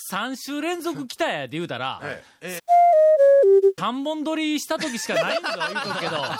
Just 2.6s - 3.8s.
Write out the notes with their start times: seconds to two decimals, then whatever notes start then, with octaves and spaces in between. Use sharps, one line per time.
2.69 F5
2.93 D#5
3.18 C#5
3.43 G4
3.62 G4